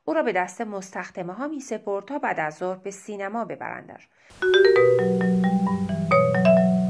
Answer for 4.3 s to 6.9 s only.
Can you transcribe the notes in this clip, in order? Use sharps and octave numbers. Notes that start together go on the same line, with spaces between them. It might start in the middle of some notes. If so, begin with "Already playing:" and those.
F#4
G4
A#4
B2 B4
F#3
F#3
G3
G2
E3
B2 C#5
F#3
E5
F#3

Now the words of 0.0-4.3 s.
او را به دست مستخدمه ها می تا بعد از ظهر به سینما ببرندش.